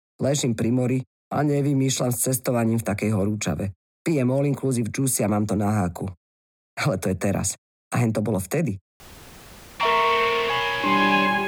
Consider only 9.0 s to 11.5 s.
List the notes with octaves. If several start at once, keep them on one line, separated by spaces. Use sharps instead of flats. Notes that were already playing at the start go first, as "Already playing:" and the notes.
A3 C4 A#4 E5 A#5 C#6
C#5 G#5 B5
G3 D4 G#5 C6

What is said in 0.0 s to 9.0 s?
ležím pri mori a nevymýšľam s cestovaním v takej horúčave. Pijem all inclusive juice a mám to na háku. Ale to je teraz. A hen to bolo vtedy.